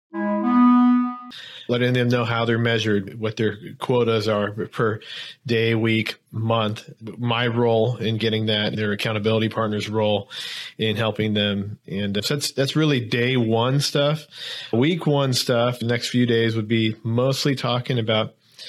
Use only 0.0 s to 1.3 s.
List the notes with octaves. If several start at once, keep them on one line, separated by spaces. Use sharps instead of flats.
G#3 E4
B3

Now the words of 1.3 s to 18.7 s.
letting them know how they're measured, what their quotas are per day, week, month. My role in getting that, their accountability partner's role in helping them. And so that's, that's really day one stuff. Week one stuff, next few days would be mostly talking about